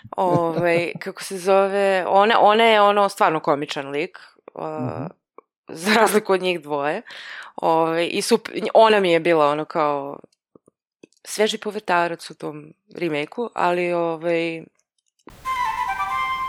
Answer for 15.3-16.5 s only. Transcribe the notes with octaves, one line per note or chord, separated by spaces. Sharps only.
C6
B5
A5
B5
G5
D6
C6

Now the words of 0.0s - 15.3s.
Ovaj, kako se zove, ona, ona je ono stvarno komičan lik, uh, Mhm. za razliku od njih dvoje. Ovaj, I sup, ona mi je bila ono kao sveži povetarac u tom remake-u, ali ovaj,